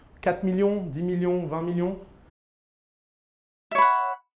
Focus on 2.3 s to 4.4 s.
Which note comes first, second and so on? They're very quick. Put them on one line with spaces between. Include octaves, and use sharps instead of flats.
E5 C#5 B5 F#5